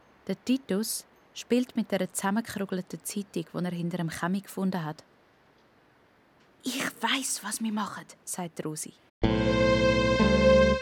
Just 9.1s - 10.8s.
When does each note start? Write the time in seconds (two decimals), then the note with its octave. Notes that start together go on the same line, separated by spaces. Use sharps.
9.23 B1 A2 C5
10.19 C#2 G3 A3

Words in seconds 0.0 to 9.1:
Der Titus spielt mit der zusammengekrugelten Zeitung, die er hinter dem Chemie gefunden hat. Ich weiß, was wir machen, sagt Rosi.